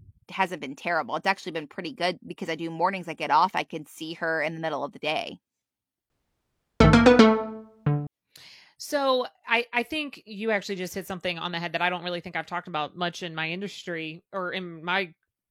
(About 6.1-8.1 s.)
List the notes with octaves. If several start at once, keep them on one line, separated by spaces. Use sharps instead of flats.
A#1 G#2 D#3 A3 A4
A#3 A#4
B3 B4
A3 A4
D3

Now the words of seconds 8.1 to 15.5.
So I I think you actually just hit something on the head that I don't really think I've talked about much in my industry or in my